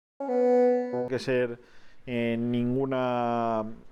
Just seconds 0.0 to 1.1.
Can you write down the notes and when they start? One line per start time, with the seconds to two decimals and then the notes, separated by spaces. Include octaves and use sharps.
0.20 C#4
0.28 B3
0.93 B2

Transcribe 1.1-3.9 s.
qué ser en ninguna